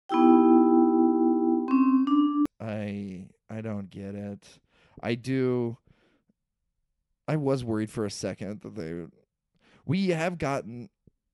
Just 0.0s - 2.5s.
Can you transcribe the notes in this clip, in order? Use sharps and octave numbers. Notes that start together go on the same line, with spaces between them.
B3 D#4 E4 G4 G5
C4 C#4
D4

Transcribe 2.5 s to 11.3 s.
I I don't get it. I do. I was worried for a second that they. We have gotten